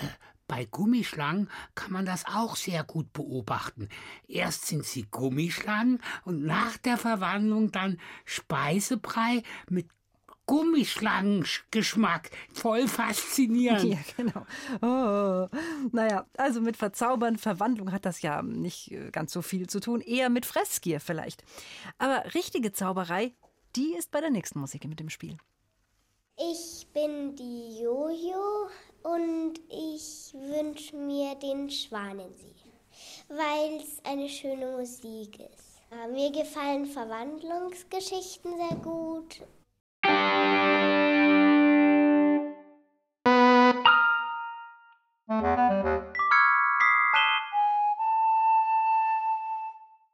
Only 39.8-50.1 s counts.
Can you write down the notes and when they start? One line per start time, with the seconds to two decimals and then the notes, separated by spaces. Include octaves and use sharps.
40.05 D4 G4
43.26 B3
43.86 A#5 D#6 F6
45.30 A3
45.41 E2
45.56 B3
45.69 G3
45.83 D#2
46.15 D6 B6
46.31 B5 C#6 E6 F6 G#6 C#7
46.80 D#6 B6 C7
47.14 A5 F#6 B6 D#7 E7 G7
47.53 G#5
47.98 A5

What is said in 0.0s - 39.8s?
Bei Gummischlangen kann man das auch sehr gut beobachten. Erst sind sie Gummischlangen und nach der Verwandlung dann Speisebrei mit Gummischlangengeschmack. Voll faszinierend. Ja, genau. Oh. Naja, also mit Verzaubern, Verwandlung hat das ja nicht äh, ganz so viel zu tun. Eher mit Fressgier vielleicht. Aber richtige Zauberei, die ist bei der nächsten Musik mit dem Spiel. Ich bin die Jojo und ich wünsche mir den Schwanensee, weil es eine schöne Musik ist. Mir gefallen Verwandlungsgeschichten sehr gut